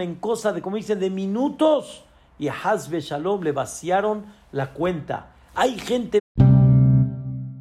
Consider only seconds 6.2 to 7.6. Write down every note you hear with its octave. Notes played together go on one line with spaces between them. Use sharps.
D2 C3 G3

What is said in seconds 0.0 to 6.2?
en cosa de, como dicen, de minutos, y a Hazbe Shalom le vaciaron la cuenta. Hay gente